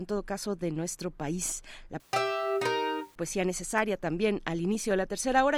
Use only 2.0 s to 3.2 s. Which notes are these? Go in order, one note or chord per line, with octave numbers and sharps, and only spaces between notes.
G4 E5
D#4 A#4